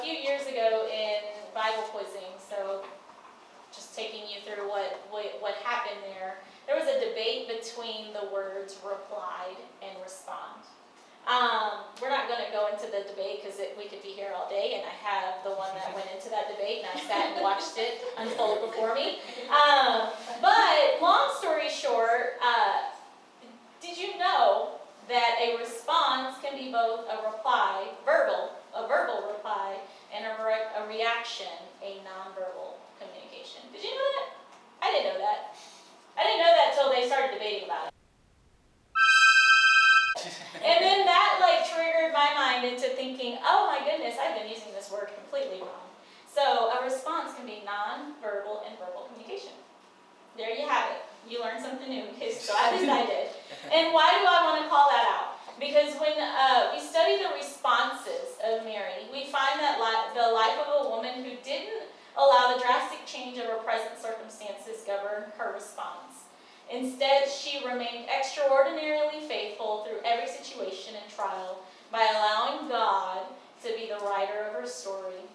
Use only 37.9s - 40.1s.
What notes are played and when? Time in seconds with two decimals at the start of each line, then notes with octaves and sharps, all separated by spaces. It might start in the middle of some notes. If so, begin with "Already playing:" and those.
38.95 E6 G6 D#7